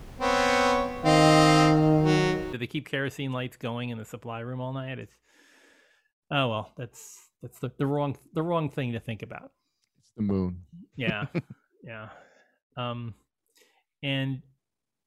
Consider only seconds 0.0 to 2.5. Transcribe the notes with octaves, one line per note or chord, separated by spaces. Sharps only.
B3 C4 C#5
D#3 C4 D#5 F5
F#3